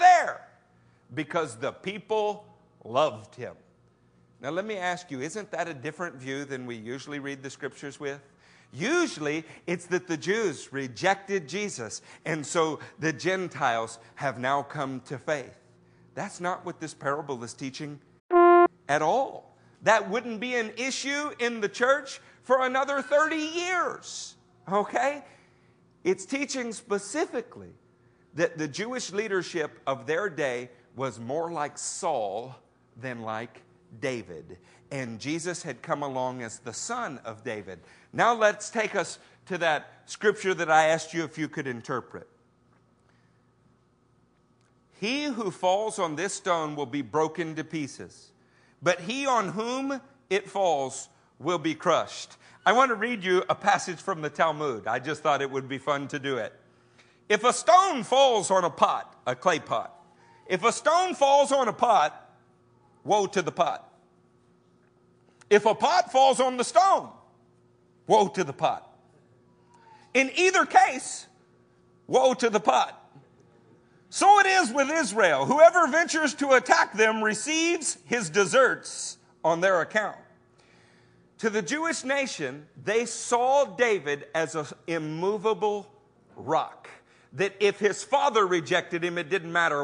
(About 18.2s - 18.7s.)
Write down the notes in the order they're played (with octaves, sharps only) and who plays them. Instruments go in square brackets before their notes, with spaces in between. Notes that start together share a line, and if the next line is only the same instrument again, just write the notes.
[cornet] F4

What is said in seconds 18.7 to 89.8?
at all. That wouldn't be an issue in the church for another 30 years. Okay? It's teaching specifically that the Jewish leadership of their day was more like Saul than like David. And Jesus had come along as the son of David. Now let's take us to that scripture that I asked you if you could interpret. He who falls on this stone will be broken to pieces, but he on whom it falls will be crushed. I want to read you a passage from the Talmud. I just thought it would be fun to do it. If a stone falls on a pot, a clay pot, if a stone falls on a pot, woe to the pot. If a pot falls on the stone, woe to the pot. In either case, woe to the pot. So it is with Israel. Whoever ventures to attack them receives his deserts on their account. To the Jewish nation, they saw David as an immovable rock. That if his father rejected him, it didn't matter